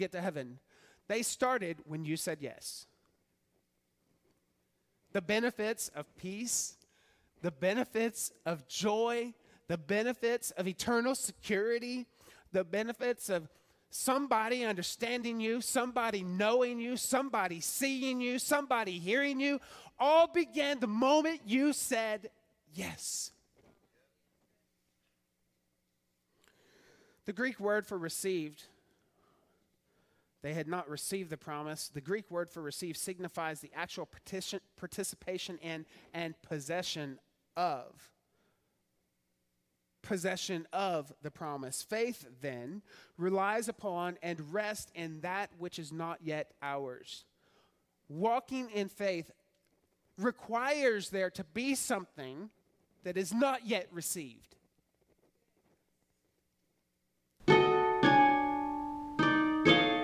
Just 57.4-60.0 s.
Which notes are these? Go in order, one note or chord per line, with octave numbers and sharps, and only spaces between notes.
F#4 A4 D#5
D4 C#5 G#5
D#4 D5
A4 C#5 D#5 F5